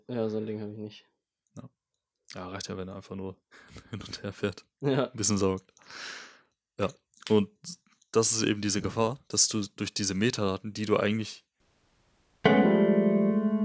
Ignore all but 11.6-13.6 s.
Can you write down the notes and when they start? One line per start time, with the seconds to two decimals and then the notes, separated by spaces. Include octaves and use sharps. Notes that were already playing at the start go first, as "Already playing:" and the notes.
12.46 G#3 A3 B3 C#4 F#5
12.63 F3 G3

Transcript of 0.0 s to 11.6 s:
Ja, so ein Ding habe ich nicht. Ja, reicht ja, wenn er einfach nur hin und her fährt. Ja, ein bisschen saugt. Ja, und das ist eben diese Gefahr, dass du durch diese Metadaten, die du eigentlich